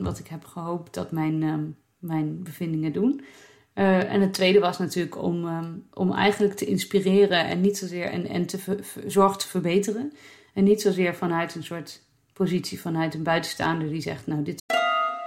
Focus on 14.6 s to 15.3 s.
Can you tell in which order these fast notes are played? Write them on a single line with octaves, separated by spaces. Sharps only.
E5 F5 D#6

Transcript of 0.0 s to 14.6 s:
wat ik heb gehoopt dat mijn, ehm, mijn bevindingen doen. Eh, en het tweede was natuurlijk om, ehm, om eigenlijk te inspireren en niet zozeer en, en te zorg te verbeteren. En niet zozeer vanuit een soort positie vanuit een buitenstaander die zegt, nou dit,